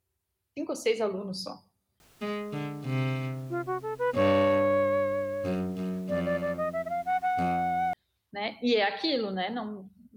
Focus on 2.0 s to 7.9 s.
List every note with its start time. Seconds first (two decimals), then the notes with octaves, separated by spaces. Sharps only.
2.21 G#3
2.53 D3
2.85 C3
3.50 F4
3.66 F#4
3.82 A4
3.99 B4
4.15 G2 C#5
5.45 F#2
5.77 F#2
6.09 F2 D5
6.25 D5
6.41 D5
6.57 D#5
6.73 E5
6.85 E5
6.90 F5
7.06 F#5
7.22 F#5
7.38 F2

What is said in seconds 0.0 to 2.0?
cinco ou seis alunos só,